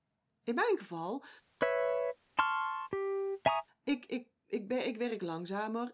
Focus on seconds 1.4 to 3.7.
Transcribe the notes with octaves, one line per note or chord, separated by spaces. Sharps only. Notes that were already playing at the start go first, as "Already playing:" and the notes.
B4 C#5 E5
A5 C6 C#6 F6
G4
E5 G#5 A#5 C#6 D#6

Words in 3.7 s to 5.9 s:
ik, ik, ik, ben, ik werk langzamer.